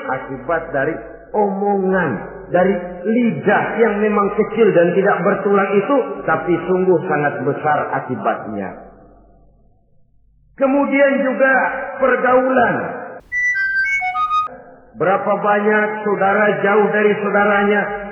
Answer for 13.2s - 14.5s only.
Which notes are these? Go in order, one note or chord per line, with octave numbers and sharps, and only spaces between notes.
B6
G6
G6
C#7
F#5
D#6
D#6